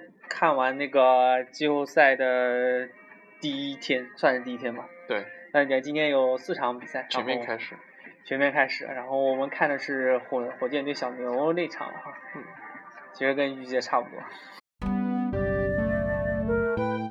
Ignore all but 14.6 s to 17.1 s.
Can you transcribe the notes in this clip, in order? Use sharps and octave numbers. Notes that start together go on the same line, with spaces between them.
G3 B3 C#4
F#1 B1 G4 D5
A3
A#4
A2 B4 G5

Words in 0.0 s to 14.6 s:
看完那个季后赛的第一天，算是第一天吧。对，那你今天有四场比赛，全面开始。全面开始，然后我们看的是火火箭对小牛那场哈，嗯，其实跟预计的差不多。